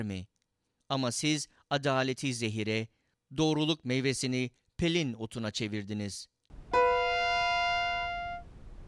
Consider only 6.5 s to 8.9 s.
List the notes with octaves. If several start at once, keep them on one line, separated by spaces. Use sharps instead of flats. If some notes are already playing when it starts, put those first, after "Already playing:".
B4 F5